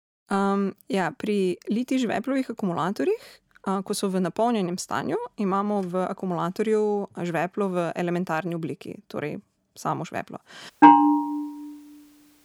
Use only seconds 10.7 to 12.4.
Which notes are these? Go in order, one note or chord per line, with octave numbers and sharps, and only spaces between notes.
D4 A#5 C6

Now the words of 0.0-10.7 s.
Um, ja, pri liti žveplovih akumulatorjih, ko so v napolnjenem stanju, imamo v akumulatorju žveplo v elementarni obliki, torej samo žveplo.